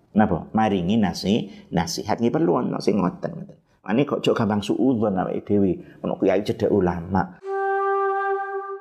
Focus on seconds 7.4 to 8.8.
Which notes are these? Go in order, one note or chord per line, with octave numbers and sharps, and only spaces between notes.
G4